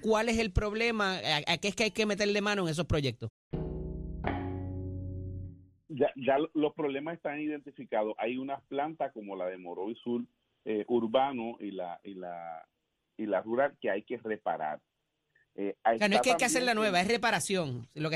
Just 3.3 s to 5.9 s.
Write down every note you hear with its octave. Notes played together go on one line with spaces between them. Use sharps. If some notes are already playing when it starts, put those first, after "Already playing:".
E1 B1 B2 D#3
E1 F#2 F3 C#4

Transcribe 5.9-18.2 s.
Ya, ya los problemas están identificados. Hay unas plantas como la de Morovis Sur eh, urbano y la, y la y la rural que hay que reparar. Eh, O sea, no es que hay que hacer la nueva, es reparación, lo que